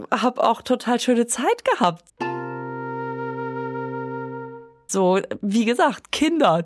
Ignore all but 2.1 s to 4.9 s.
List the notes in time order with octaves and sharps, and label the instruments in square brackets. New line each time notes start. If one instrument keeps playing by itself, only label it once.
[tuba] C3 [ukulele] F4 A5 [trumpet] A#4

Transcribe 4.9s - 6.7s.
So, wie gesagt, Kinder,